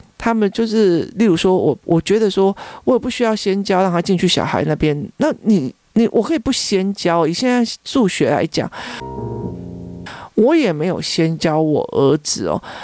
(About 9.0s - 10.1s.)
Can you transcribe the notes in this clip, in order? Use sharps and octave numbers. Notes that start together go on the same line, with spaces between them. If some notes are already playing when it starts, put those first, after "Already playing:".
Already playing: C2 A#5
A#2 G#3
F2